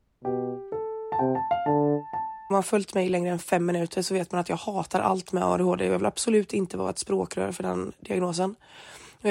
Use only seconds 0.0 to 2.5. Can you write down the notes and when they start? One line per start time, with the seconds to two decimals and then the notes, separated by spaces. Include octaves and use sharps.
0.24 B2 G4
0.72 A4
1.12 A5
1.19 C3 G5
1.35 A5
1.51 F5
1.66 D3 A5
2.13 A5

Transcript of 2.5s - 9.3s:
man följt mig längre än fem minuter så vet man att jag hatar allt med ADHD. Jag vill absolut inte vara ett språkrör för den diagnosen. Och